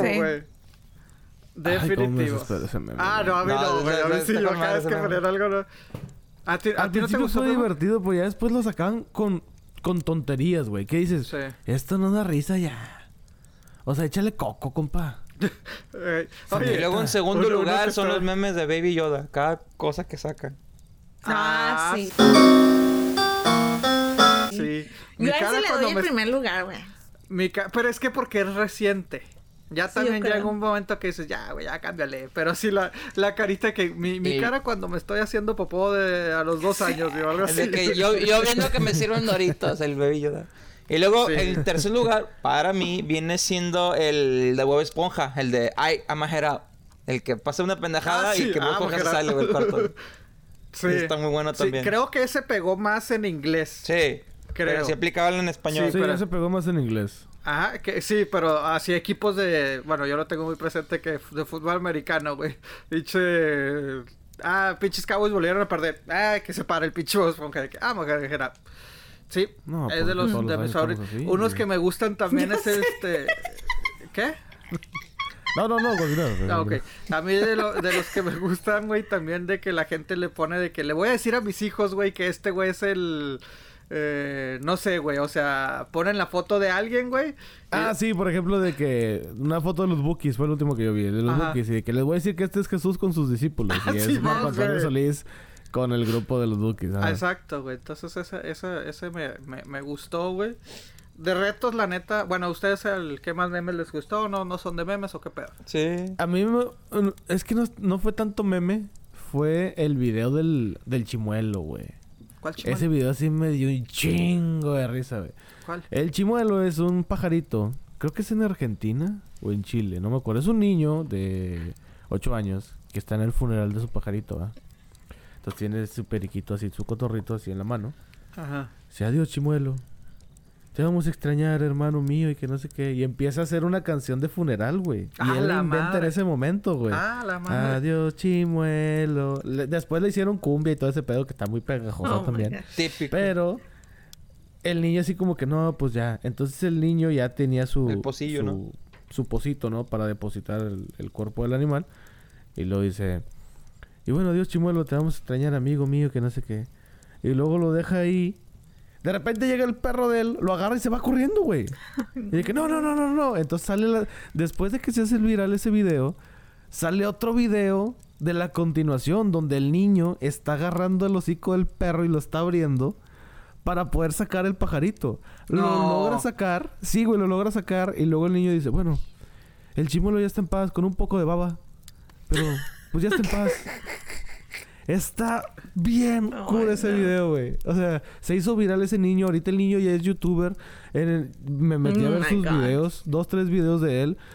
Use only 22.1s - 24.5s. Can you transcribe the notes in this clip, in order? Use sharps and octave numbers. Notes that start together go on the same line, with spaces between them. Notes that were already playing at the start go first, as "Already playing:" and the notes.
D2 C#3 B3 C4
F#2 C4 D#4 C#6 D6
G4
E3 A#3 C#6
C4
A3 B3 C#4 E5 F5 G#5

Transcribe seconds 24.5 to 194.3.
sí. Mi Yo a cara ese le doy el me- primer lugar, güey. Mi ca- Pero es que porque es reciente. Ya Sí, también llega un momento que dices, ya, güey, ya cámbiale. Pero sí, la, la carita que... Mi, mi El- cara cuando me estoy haciendo popó de a los dos años, digo, algo El así. que yo, yo viendo que me sirven doritos, el Baby Yoda. Y luego, Sí. en tercer lugar, para mí, viene siendo el de Bob Esponja. El de I am a head out. El que pasa una pendejada Ah, sí. y que Bob Ah, sale, güey, el corto. Sí. Está muy bueno Sí, también. creo que ese pegó más en inglés. Sí. Creo. Pero sí aplicaba en español. Sí, pero- ya se pegó más en inglés. Ajá, que sí, pero así equipos de... Bueno, yo lo tengo muy presente que de fútbol americano, güey. Dice... Ah, pinches Cowboys volvieron a perder. Ah, que se para el pinche que, Ah, Majerá. Sí, No, es pues, de los de mis favoritos. Unos güey. que me gustan también es sé. este... ¿Qué? No, no, no, continúa. Ah, ok. A mí de, lo- de los que me gustan, güey, también de que la gente le pone de que le voy a decir a mis hijos, güey, que este güey es el... eh, no sé, güey, o sea, ponen la foto de alguien, güey. y- Ah, sí, por ejemplo, de que una foto de los Bookies fue el último que yo vi, de los Ajá. Bookies, y de que les voy a decir que este es Jesús con sus discípulos, y es sí, Marco Antonio. Solís con el grupo de los Bookies. Ah, exacto, güey. Entonces ese, ese, ese me, me, me gustó, güey. De retos, la neta, bueno, ¿a ustedes el que más memes les gustó o no? ¿No son de memes o qué pedo? Sí. A mí me- es que no, no fue tanto meme, fue el video del, del chimuelo, güey. ¿Cuál chimuelo? Ese video sí me dio un chingo de risa, güey. ¿Cuál? El chimuelo es un pajarito. Creo que es en Argentina o en Chile, no me acuerdo. Es un niño de 8 años que está en el funeral de su pajarito, ¿va? Entonces tiene su periquito así, su cotorrito así en la mano. Ajá. Dice, adiós, chimuelo. Te vamos a extrañar, hermano mío, y que no sé qué. Y empieza a hacer una canción de funeral, güey. Y ¡Ah, él la inventa en ese momento, güey. Ah, la madre. Adiós, chimuelo. Le- después le hicieron cumbia y todo ese pedo que está muy pegajoso Oh también. Típico. Pero el niño así como que no, pues ya. Entonces el niño ya tenía su... El pocillo, su, ¿no? Su pocito, ¿no? Para depositar el, el cuerpo del animal. Y luego dice... Y bueno, Dios chimuelo, te vamos a extrañar, amigo mío, que no sé qué. Y luego lo deja ahí. De repente llega el perro de él, lo agarra y se va corriendo, güey. Y de que no, no, no, no, no. Entonces sale la... Después de que se hace el viral ese video, sale otro video de la continuación donde el niño está agarrando el hocico del perro y lo está abriendo para poder sacar el pajarito. Lo No. logra sacar, sí, güey, lo logra sacar y luego el niño dice, bueno, el chimuelo ya está en paz con un poco de baba, pero pues ya está en paz. Está bien Oh cool ese God. video, güey. O sea, se hizo viral ese niño. Ahorita el niño ya es youtuber. En el- me metí a Oh ver sus God. videos. Dos, tres videos de él.